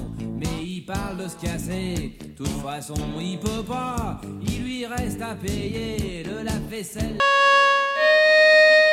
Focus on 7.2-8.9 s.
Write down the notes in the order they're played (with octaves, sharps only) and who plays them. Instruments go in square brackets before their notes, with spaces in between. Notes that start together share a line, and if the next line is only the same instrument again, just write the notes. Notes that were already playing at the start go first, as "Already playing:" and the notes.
Already playing: [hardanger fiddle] C#5
D#5